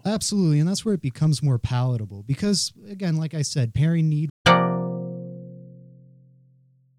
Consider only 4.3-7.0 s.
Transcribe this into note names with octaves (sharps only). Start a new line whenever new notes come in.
C3 F3 A#3 D5 F#5 A#5